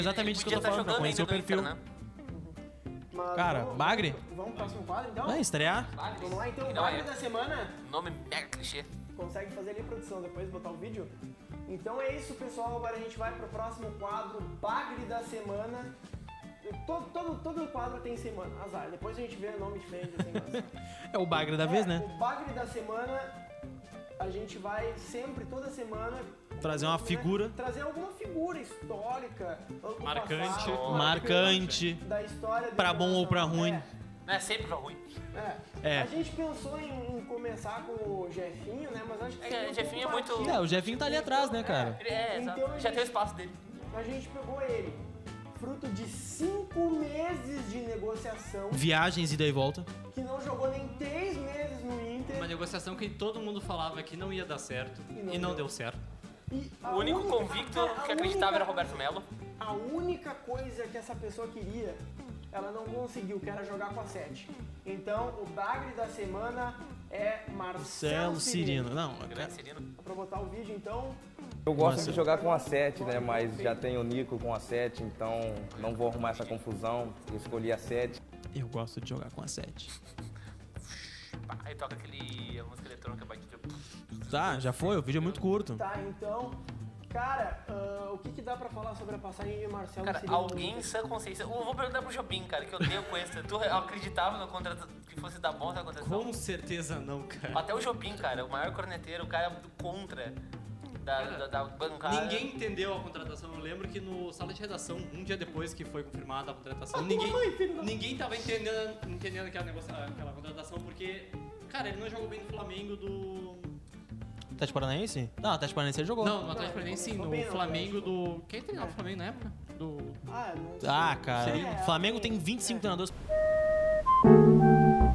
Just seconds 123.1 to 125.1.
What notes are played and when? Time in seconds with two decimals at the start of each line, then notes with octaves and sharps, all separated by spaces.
123.29 D#5
124.06 C6
124.24 D#3 A3 A#3 F#4 G#4 A4
124.60 G5
125.00 B1